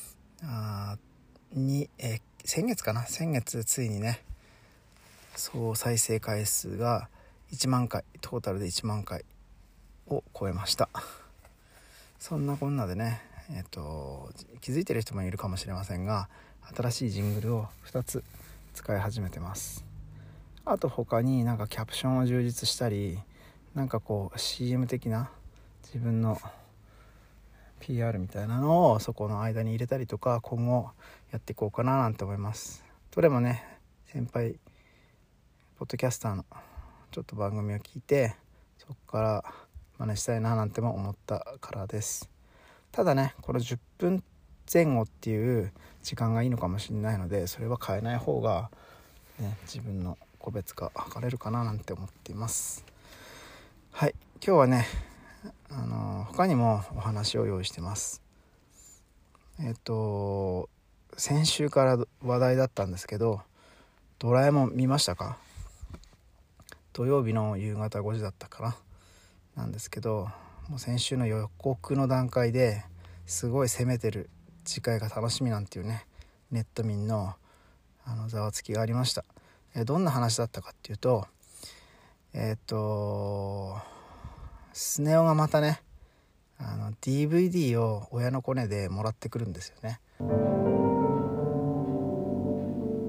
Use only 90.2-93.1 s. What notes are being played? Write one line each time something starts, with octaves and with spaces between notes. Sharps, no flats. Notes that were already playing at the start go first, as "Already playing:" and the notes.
Already playing: G1
A2 D5
G3 C5
C4 A#4
A2 A#4
F#1 A4
F#2
D3
F#1
C4 G4
G2
F#3
G1
D4 A4
A#2
A3